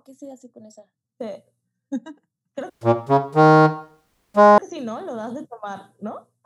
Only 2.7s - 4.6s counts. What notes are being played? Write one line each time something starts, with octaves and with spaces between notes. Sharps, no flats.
A#2
C#3
D#3
G#3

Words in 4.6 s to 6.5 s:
que sí, ¿no? Lo das de tomar, ¿no?